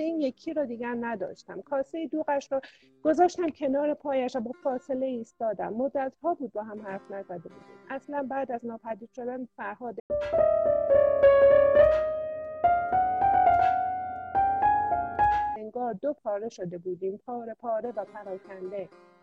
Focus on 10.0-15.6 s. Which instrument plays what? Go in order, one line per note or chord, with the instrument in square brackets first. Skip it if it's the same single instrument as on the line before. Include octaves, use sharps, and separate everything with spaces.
[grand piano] D5
E5
D#5
D5
C#5
D5
C#5
C#5
D5
D5
D#5
F5
F#5
G5
F#5
F5
F#5
G5
G#5
F5
G#5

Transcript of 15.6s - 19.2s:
انگار دو پاره شده بودیم. پاره پاره و پراکنده.